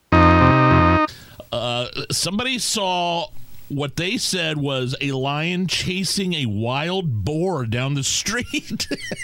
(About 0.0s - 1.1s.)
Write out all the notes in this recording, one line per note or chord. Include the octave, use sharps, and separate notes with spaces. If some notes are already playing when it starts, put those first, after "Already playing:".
F2 D#4
C3
F2